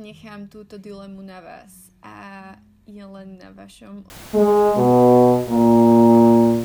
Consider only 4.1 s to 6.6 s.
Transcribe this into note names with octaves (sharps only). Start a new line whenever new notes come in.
G#3
B2
A#2